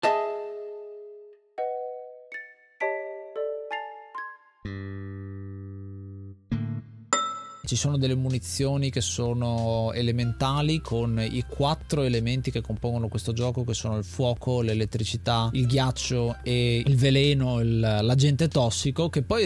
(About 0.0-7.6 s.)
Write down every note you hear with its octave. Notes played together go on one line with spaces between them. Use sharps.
G#4 D#5 E5 A5
B4 D#5 F#5
A6 C#7
G4 C#5 D#5 A5 B6 D7
A4 D5
G#5 A5 A6 C7 F7
C6 G#6
G2
A2 D3 A#3
E6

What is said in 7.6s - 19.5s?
Ci sono delle munizioni che sono elementali con i quattro elementi che compongono questo gioco che sono il fuoco l'elettricità il ghiaccio e il veleno il, l'agente tossico che poi